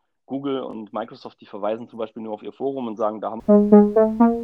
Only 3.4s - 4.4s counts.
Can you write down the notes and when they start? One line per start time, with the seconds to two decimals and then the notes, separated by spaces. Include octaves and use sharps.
3.48 G#3
3.72 G#3
3.96 A3
4.20 A#3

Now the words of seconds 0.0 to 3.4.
Google und Microsoft, die verweisen zum Beispiel nur auf ihr Forum und sagen, da haben